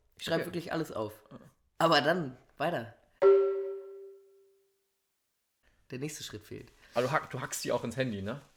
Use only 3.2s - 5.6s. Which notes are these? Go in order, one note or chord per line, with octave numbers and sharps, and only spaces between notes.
G4 C#5